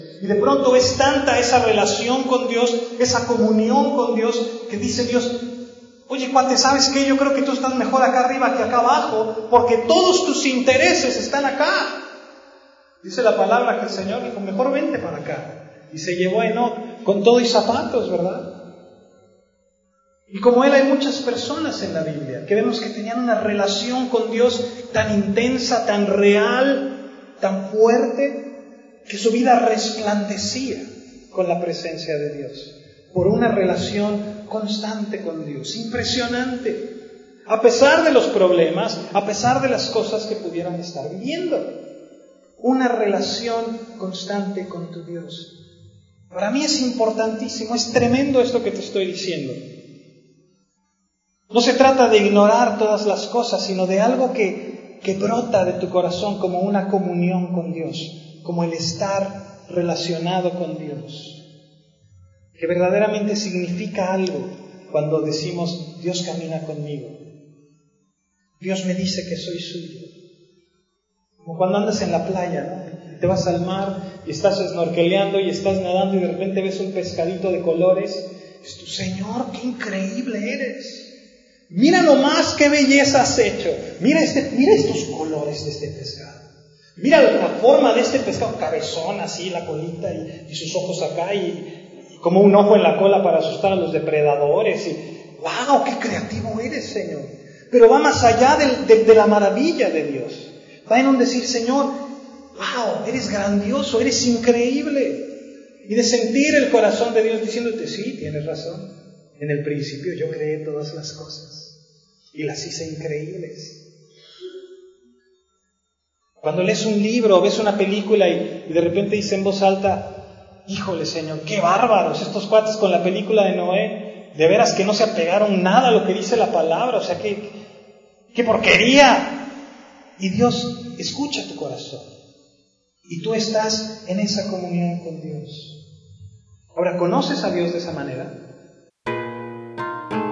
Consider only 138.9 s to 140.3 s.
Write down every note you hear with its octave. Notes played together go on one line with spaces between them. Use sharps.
A#2 G#4 B4 D#5
D#4 F4
G#2 A3 G#4